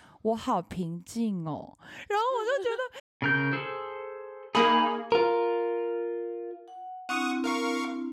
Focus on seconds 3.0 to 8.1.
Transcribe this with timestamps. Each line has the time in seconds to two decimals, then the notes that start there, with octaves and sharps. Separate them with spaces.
3.22 C#3 A#4 G6
3.53 G#4 A4 C5
4.55 A#3 D#4 G#4 B5
5.12 F4 A#4
6.68 F#5
7.09 C4 D4 E4 F#5 C#6 D#6
7.44 A#4 F5 C#6